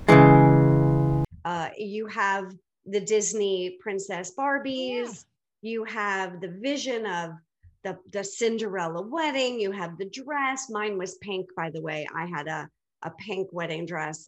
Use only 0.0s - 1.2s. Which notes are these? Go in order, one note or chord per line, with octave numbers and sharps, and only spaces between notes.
C#3 E3 G#3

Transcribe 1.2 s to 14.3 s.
uh, you have the Disney princess Barbies, you have the vision of the, the Cinderella wedding, you have the dress. Mine was pink, by the way. I had a a pink wedding dress.